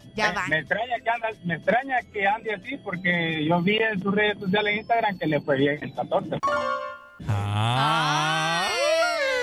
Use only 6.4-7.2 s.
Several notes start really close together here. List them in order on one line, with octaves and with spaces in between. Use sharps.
C#6 D5 F6 C6 C5